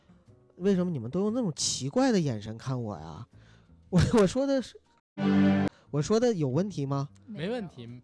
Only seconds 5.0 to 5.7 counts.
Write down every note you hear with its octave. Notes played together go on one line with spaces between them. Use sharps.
G2 D3 G3 D4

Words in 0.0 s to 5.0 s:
为什么你们都用那种奇怪的眼神看我呀？我我说的是，